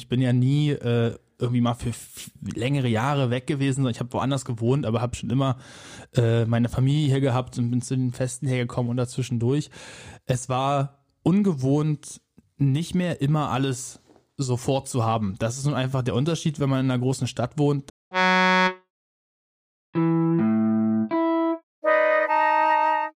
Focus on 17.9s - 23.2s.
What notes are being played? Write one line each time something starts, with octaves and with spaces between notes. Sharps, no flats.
F#3
E3
A2
E4
D#4 B4 D5 D#5
D#4 A5 A#5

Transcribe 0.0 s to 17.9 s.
Ich bin ja nie äh, irgendwie mal für längere Jahre weg gewesen. Ich habe woanders gewohnt, aber habe schon immer äh, meine Familie hier gehabt und bin zu den Festen hergekommen und dazwischendurch. Es war ungewohnt, nicht mehr immer alles sofort zu haben. Das ist nun einfach der Unterschied, wenn man in einer großen Stadt wohnt.